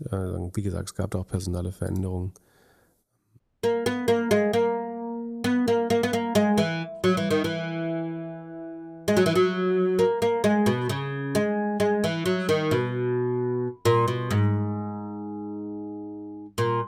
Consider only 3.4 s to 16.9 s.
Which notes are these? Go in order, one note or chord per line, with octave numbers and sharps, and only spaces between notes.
A#3
B3
A#3
G#3
A#3
B3
A#3
A#3
B3
A#3
G#3
E3
F#3
E3
D#3
E3
G#3
F#3
E3
F#3
A#3
A#3
G#3
B2
C#3
G#3
G#3
E3
F#3
D#3
B2
A#2
B2
G#2
A#2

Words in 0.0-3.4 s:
Äh, wie gesagt, es gab auch personale Veränderungen.